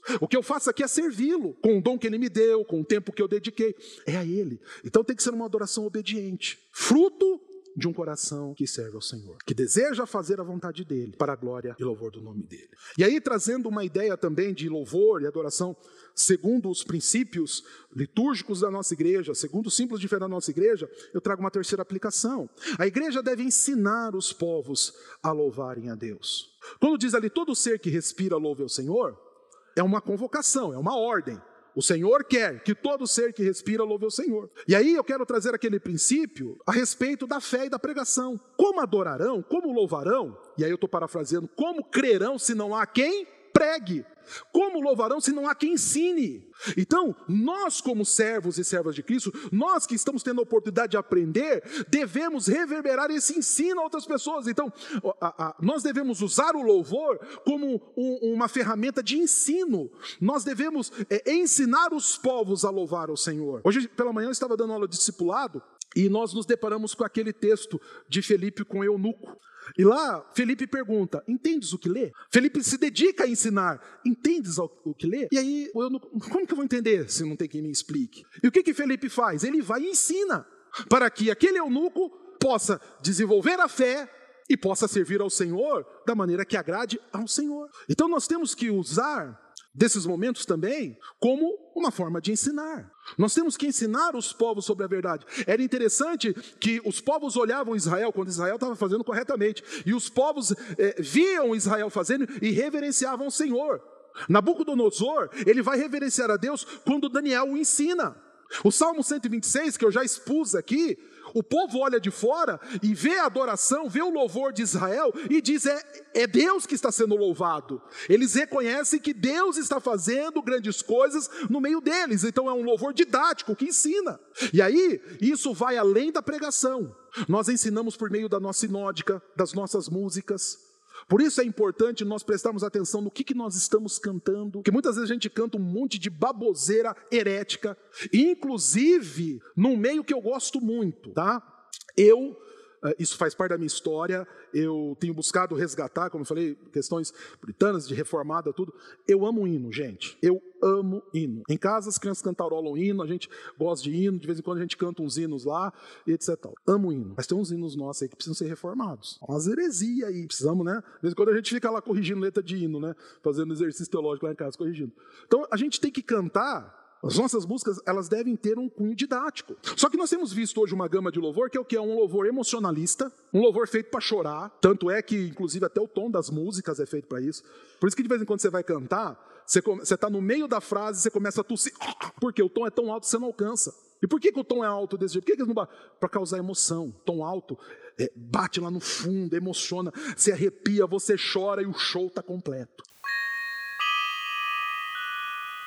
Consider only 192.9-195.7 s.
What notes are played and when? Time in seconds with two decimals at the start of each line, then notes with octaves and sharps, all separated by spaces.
193.04 C#6 G#6 A#6
193.79 D6 D#6 B6 D#7 F#7 G7
194.95 F#6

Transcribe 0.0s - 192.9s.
O que eu faço aqui é servi-lo, com o dom que ele me deu, com o tempo que eu dediquei. É a ele. Então tem que ser uma adoração obediente. Fruto de um coração que serve ao Senhor, que deseja fazer a vontade dele, para a glória e louvor do nome dele. E aí, trazendo uma ideia também de louvor e adoração, segundo os princípios litúrgicos da nossa igreja, segundo os símbolos de fé da nossa igreja, eu trago uma terceira aplicação. A igreja deve ensinar os povos a louvarem a Deus. Quando diz ali todo ser que respira louve ao Senhor, é uma convocação, é uma ordem. O Senhor quer que todo ser que respira louve o Senhor. E aí eu quero trazer aquele princípio a respeito da fé e da pregação. Como adorarão, como louvarão, e aí eu estou parafraseando, como crerão se não há quem pregue. Como louvarão se não há quem ensine? Então, nós, como servos e servas de Cristo, nós que estamos tendo a oportunidade de aprender, devemos reverberar esse ensino a outras pessoas. Então, a, a, nós devemos usar o louvor como um, uma ferramenta de ensino. Nós devemos é, ensinar os povos a louvar o Senhor. Hoje, pela manhã, eu estava dando aula de discipulado e nós nos deparamos com aquele texto de Felipe com Eunuco. E lá, Felipe pergunta: Entendes o que lê? Felipe se dedica a ensinar: Entendes o que lê? E aí, eu como que eu vou entender se não tem quem me explique? E o que que Felipe faz? Ele vai e ensina, para que aquele eunuco possa desenvolver a fé e possa servir ao Senhor da maneira que agrade ao Senhor. Então nós temos que usar desses momentos também como uma forma de ensinar. Nós temos que ensinar os povos sobre a verdade. Era interessante que os povos olhavam Israel quando Israel estava fazendo corretamente, e os povos eh, viam Israel fazendo e reverenciavam o Senhor. Nabucodonosor, ele vai reverenciar a Deus quando Daniel o ensina. O Salmo 126, que eu já expus aqui, o povo olha de fora e vê a adoração, vê o louvor de Israel e diz: é, é Deus que está sendo louvado. Eles reconhecem que Deus está fazendo grandes coisas no meio deles. Então é um louvor didático que ensina. E aí, isso vai além da pregação. Nós ensinamos por meio da nossa sinódica, das nossas músicas. Por isso é importante nós prestarmos atenção no que, que nós estamos cantando, que muitas vezes a gente canta um monte de baboseira herética, inclusive num meio que eu gosto muito, tá? Eu isso faz parte da minha história. Eu tenho buscado resgatar, como eu falei, questões britanas, de reformada, tudo. Eu amo hino, gente. Eu amo hino. Em casa as crianças cantarolam hino, a gente gosta de hino, de vez em quando a gente canta uns hinos lá, e etc. Amo hino. Mas tem uns hinos nossos aí que precisam ser reformados. Uma heresia aí. Precisamos, né? De vez em quando a gente fica lá corrigindo letra de hino, né? Fazendo exercício teológico lá em casa, corrigindo. Então a gente tem que cantar as nossas músicas, elas devem ter um cunho didático. Só que nós temos visto hoje uma gama de louvor que é o que é um louvor emocionalista, um louvor feito para chorar, tanto é que inclusive até o tom das músicas é feito para isso. Por isso que de vez em quando você vai cantar, você está no meio da frase, você começa a tossir, porque o tom é tão alto que você não alcança. E por que, que o tom é alto desse jeito? Por que, que eles não Para causar emoção. Tom alto bate lá no fundo, emociona, se arrepia, você chora e o show está completo.